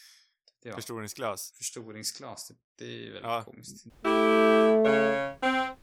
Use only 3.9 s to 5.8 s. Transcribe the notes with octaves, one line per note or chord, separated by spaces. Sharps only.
A3 E4 G4
C#3 C#5
C4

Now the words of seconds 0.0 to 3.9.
ja, Förstoringsglas. förstoringsglas. Typ. Det är väldigt Ja, komiskt.